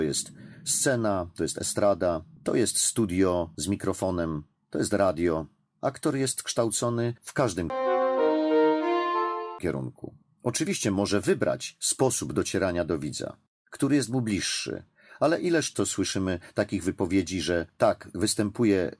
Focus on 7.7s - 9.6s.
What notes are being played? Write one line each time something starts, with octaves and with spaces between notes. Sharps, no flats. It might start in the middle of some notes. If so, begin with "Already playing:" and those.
Already playing: C4
F#4
D#4 A#4
A#4
F4
A4